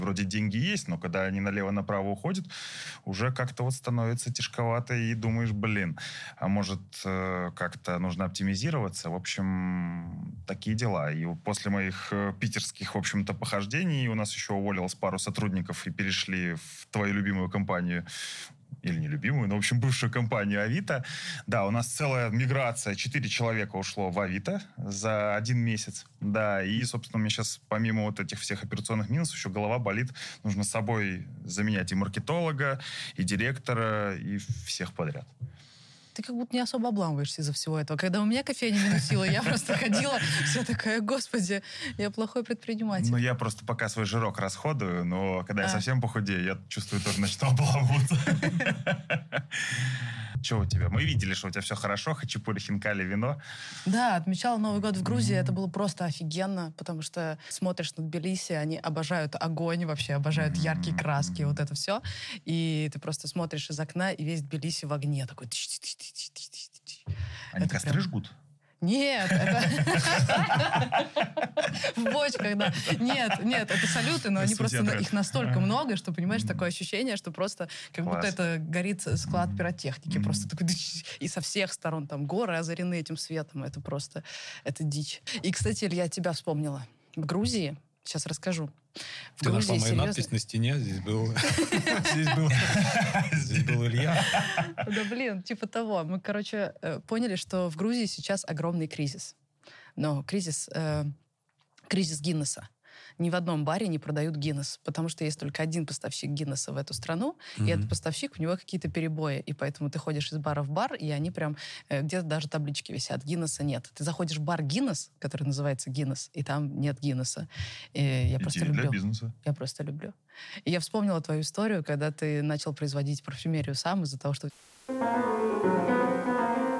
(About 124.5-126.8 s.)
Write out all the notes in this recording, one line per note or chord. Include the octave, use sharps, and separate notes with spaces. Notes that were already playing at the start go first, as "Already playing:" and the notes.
C4
A#3
B3
A3
A3
G#3
F#3
F3
B3
C4
B3
A#3
C4